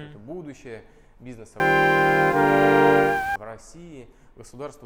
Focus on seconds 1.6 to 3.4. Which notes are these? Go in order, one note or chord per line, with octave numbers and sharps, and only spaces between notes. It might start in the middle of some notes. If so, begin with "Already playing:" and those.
Already playing: D#3 G3 C4 F4 G5
D3 G3 A#3 F4 A#4 G5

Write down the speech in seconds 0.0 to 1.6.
это будущее бизнеса